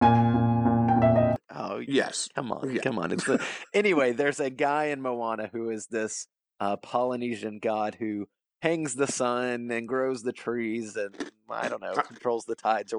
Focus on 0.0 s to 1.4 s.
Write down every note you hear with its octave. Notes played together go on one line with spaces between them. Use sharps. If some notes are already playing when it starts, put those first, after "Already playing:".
A#2 G#5
A#2
A#2
G5
A#2
E5
D#5